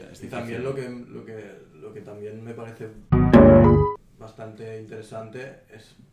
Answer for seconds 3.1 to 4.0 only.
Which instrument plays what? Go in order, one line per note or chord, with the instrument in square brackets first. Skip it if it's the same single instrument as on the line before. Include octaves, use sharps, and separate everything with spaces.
[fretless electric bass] G#1 D#3 F#3 [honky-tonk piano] B2
[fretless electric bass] G1 D2 [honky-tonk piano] G2 G#3 G4 [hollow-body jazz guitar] A#2 [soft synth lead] C#5
[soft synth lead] G#4 [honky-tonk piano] B5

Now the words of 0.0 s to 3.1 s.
Es Y difícil. también lo que, lo, que, lo que también me parece